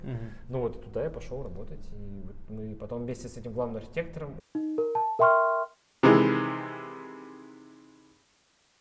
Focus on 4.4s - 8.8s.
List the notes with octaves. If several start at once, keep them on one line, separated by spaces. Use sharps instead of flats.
D#4
A#4
A5
A#4 E5 G5 C6 C#6 F6
C3 D#3 E3 G#3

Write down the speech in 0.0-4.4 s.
Мгм. Ну вот туда я пошел работать, и вот мы потом вместе с этим главным архитектором